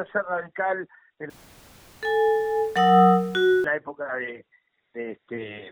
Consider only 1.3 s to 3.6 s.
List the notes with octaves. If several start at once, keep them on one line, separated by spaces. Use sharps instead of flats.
A4 G#5
F#3 A#4 F#5 D#6 E6
F#4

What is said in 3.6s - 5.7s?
la época de, de este